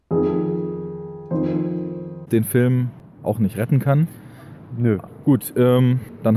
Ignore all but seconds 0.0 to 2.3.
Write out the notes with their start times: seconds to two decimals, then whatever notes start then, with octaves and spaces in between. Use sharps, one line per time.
0.11 F2 D#3 G#4
1.31 F2 D#3 C5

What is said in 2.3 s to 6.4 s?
den Film auch nicht retten kann. Nö. Gut, ähm, dann